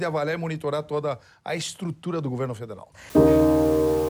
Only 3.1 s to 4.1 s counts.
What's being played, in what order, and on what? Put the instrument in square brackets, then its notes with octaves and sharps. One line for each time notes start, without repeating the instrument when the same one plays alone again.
[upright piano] D#2 C#3 A#3 D#4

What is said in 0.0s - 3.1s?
avaliar e monitorar toda a estrutura do governo federal.